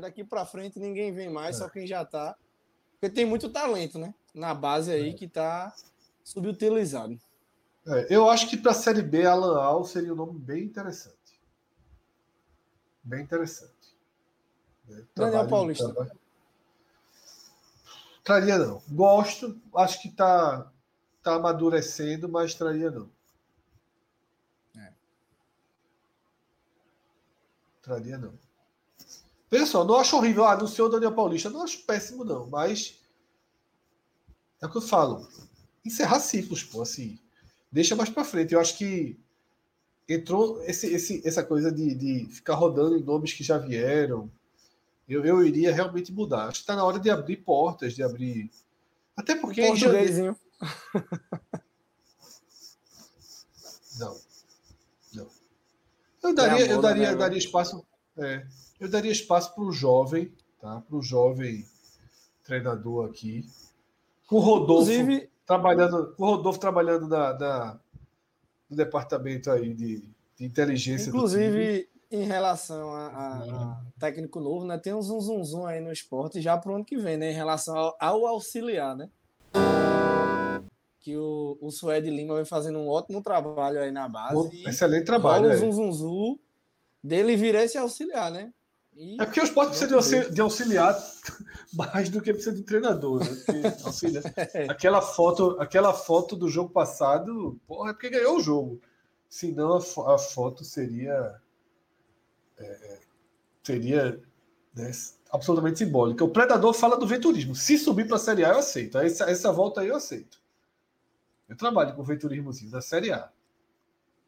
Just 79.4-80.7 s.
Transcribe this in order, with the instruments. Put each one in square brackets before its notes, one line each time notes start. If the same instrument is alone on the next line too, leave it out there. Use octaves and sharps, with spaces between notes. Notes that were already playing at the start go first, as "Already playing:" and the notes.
[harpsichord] F#2 B2 G3 [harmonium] D#3 E3 [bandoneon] E4 B4 [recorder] G4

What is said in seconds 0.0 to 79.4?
Daqui pra frente ninguém vem mais, É. só quem já tá. Porque tem muito talento, né? Na base É. aí que tá subutilizado. É, eu acho que para a Série B, Alan Al seria um nome bem interessante. Bem interessante. Né? Daniel Paulista. trabalho- Traria não. Gosto, acho que está tá amadurecendo, mas traria não. É. Traria não. Só, não acho horrível. Ah, anunciou o Daniel Paulista. Não acho péssimo, não. Mas é o que eu falo. Encerrar ciclos, pô, assim. Deixa mais pra frente. Eu acho que entrou esse, esse, essa coisa de, de ficar rodando em nomes que já vieram. Eu, eu iria realmente mudar. Acho que está na hora de abrir portas, de abrir. Até porque. Portuguesinho. Não. Não. Eu daria, É eu daria, né, eu daria espaço. é, eu daria espaço para o jovem, tá? Para o jovem treinador aqui. Com o Rodolfo Inclusive, trabalhando, com o Rodolfo trabalhando na- no departamento aí de, de inteligência. do inclusive em relação a, a- técnico novo, né? Tem um zum, zum, zum aí no esporte já pro ano que vem, né? Em relação ao, ao auxiliar, né?